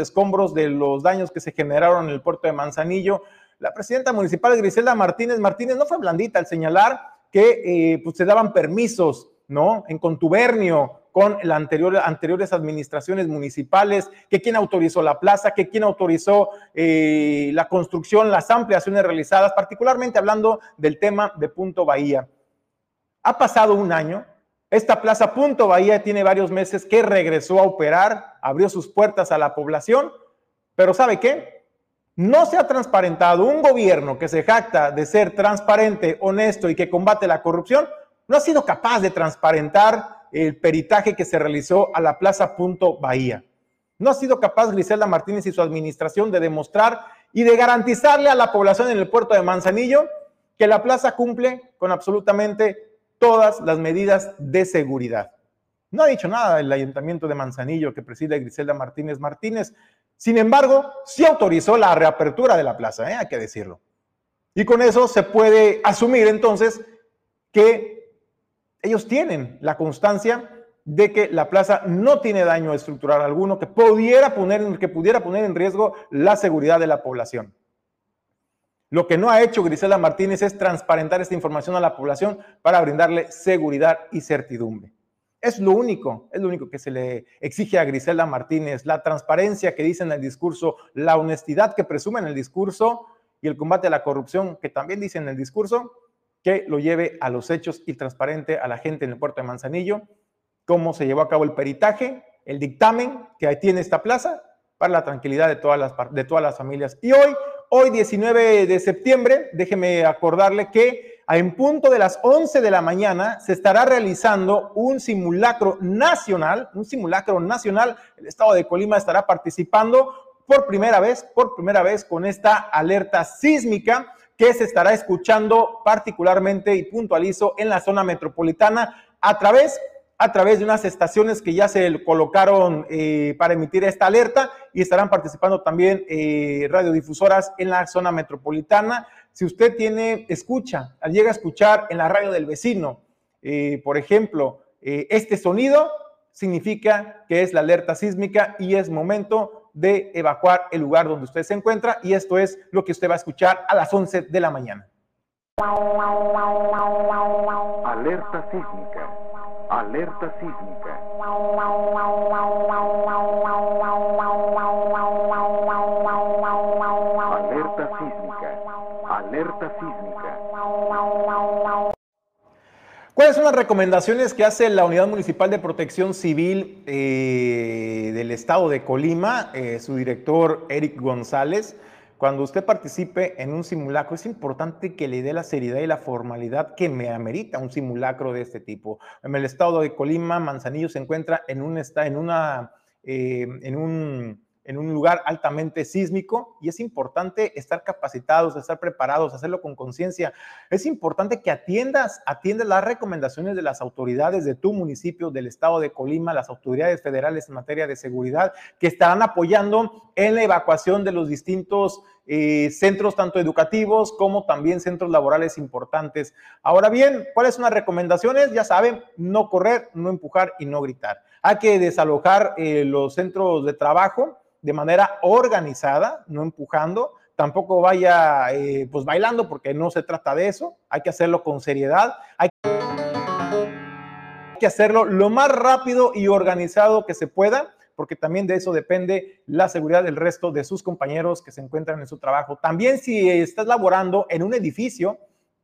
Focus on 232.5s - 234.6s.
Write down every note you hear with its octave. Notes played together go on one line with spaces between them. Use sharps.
D3 G#3
B3
F#2
D4
D3 B3
F#3
F#2 F3
G#3